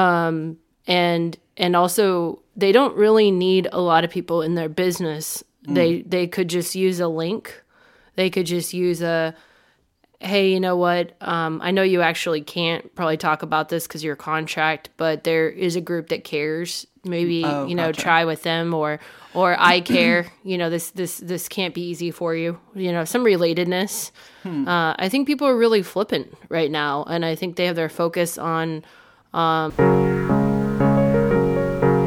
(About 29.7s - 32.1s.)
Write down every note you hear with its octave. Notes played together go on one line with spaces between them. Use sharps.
C#3 F#3 A#4
C#3 G#3
C#3 G#3 C#5
C#5
A#4
C#3 F#3 A#4
C#5
C#3 F#3 A#4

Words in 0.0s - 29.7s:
Um, and and also they don't really need a lot of people in their business. They mm. they could just use a link. They could just use a hey, you know what? Um, I know you actually can't probably talk about this because your contract, but there is a group that cares. Maybe Oh, you know gotcha. try with them or or I care. you know this this this can't be easy for you. You know some relatedness. Hmm. Uh, I think people are really flippant right now, and I think they have their focus on